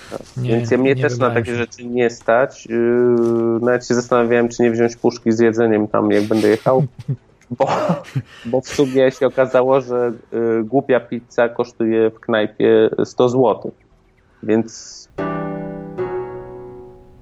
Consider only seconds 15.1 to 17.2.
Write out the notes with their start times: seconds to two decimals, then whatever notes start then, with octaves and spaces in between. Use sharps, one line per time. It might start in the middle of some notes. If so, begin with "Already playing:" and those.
15.18 E3 G3 D4
15.98 B2 F#3 C#4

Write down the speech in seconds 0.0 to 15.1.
tak. nie Więc ja mnie nie też na takie się. rzeczy nie stać. Yy, nawet się zastanawiałem, czy nie wziąć puszki z jedzeniem tam, jak będę jechał. Bo, bo w sumie się okazało, że y, głupia pizza kosztuje w knajpie 100 zł. Więc